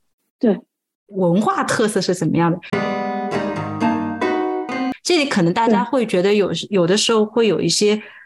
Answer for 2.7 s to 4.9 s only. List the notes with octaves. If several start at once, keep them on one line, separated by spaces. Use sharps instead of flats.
G3 G#3 B3
D#2 G3 G#3 B3 D#4
G#2 D#3
G2 A#3 D#4 A5
D#4 F#4 B4
B3 C4